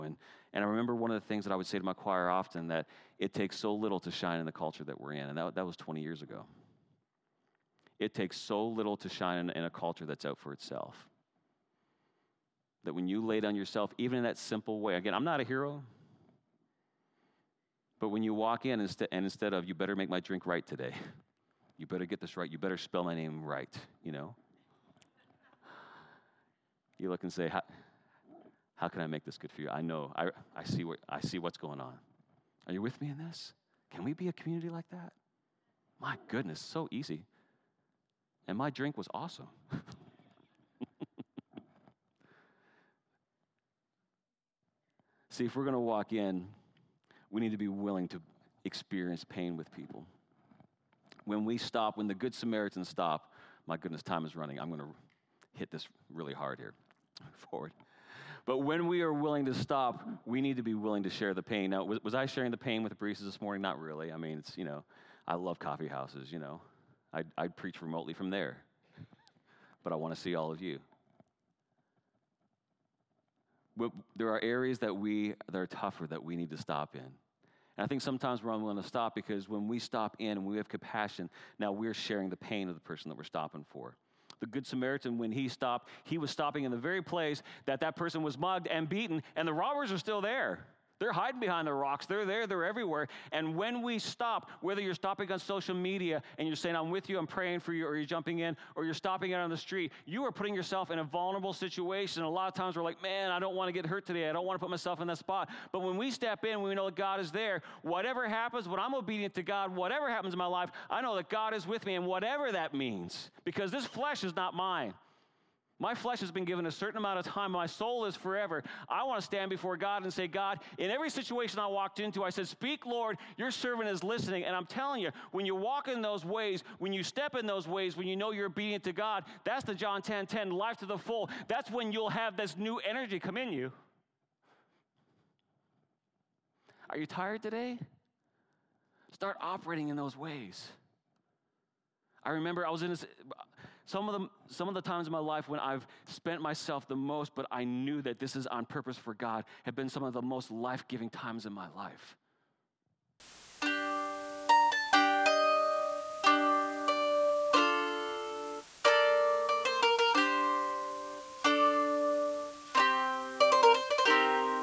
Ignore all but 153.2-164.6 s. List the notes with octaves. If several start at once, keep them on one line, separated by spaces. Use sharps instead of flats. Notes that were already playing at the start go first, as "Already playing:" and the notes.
D4 G4
A#5
A5
D4 G4 G5
D#5
D4 G4
D5
D4 F4 A4 C5
A#3 F4 A4 D5
D5
C5
A#4
A#4
D4 G4 C5
D4 A4 D5
C4 D#4 G4
D5
C5
A#4
C5
D5
C5
C4 D#4 G4 A#4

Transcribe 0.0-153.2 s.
And, and I remember one of the things that I would say to my choir often that it takes so little to shine in the culture that we're in. And that, that was 20 years ago. It takes so little to shine in, in a culture that's out for itself. That when you lay down yourself, even in that simple way, again, I'm not a hero. But when you walk in, and instead of, you better make my drink right today, you better get this right, you better spell my name right, you know? You look and say, how, how can I make this good for you? I know, I, I, see what, I see what's going on. Are you with me in this? Can we be a community like that? My goodness, so easy. And my drink was awesome. See, if we're going to walk in we need to be willing to experience pain with people. When we stop, when the Good Samaritans stop, my goodness, time is running. I'm going to hit this really hard here. Forward. But when we are willing to stop, we need to be willing to share the pain. Now, was, was I sharing the pain with the baristas this morning? Not really. I mean, it's, you know, I love coffee houses, you know. I'd, I'd preach remotely from there. But I want to see all of you there are areas that we that are tougher that we need to stop in. And I think sometimes we're unwilling to stop because when we stop in and we have compassion, now we're sharing the pain of the person that we're stopping for. The Good Samaritan, when he stopped, he was stopping in the very place that that person was mugged and beaten, and the robbers are still there. They're hiding behind the rocks. They're there, they're everywhere. And when we stop, whether you're stopping on social media and you're saying, I'm with you, I'm praying for you, or you're jumping in, or you're stopping out on the street, you are putting yourself in a vulnerable situation. A lot of times we're like, man, I don't want to get hurt today. I don't want to put myself in that spot. But when we step in, we know that God is there. Whatever happens, when I'm obedient to God, whatever happens in my life, I know that God is with me, and whatever that means, because this flesh is not mine. My flesh has been given a certain amount of time. My soul is forever. I want to stand before God and say, God, in every situation I walked into, I said, Speak, Lord, your servant is listening. And I'm telling you, when you walk in those ways, when you step in those ways, when you know you're obedient to God, that's the John 10 10, life to the full. That's when you'll have this new energy come in you. Are you tired today? Start operating in those ways. I remember I was in this, some of the some of the times in my life when I've spent myself the most, but I knew that this is on purpose for God, have been some of the most life-giving times in my life.